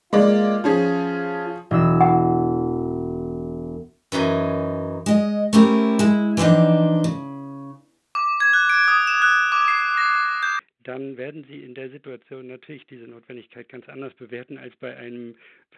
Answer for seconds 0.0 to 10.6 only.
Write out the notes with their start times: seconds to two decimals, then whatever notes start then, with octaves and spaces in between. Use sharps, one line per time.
0.13 G#3 A#3 F4 D5
0.64 F3 C#4 G#4
1.71 E1 E6
2.01 F#5
4.12 F#2 E3 D#4 G#5
5.06 G#3 D#5
5.53 A3 C4 C#4 E4 G4 A#4
5.99 G#3 E4
6.37 E3 F3 C4 D4 D#4
7.04 C#3
8.15 D6
8.40 G#6
8.53 F#6
8.70 D7
8.88 D#6
9.07 E7
9.22 F#6
9.52 D6
9.68 C7
9.97 A#6
10.43 G6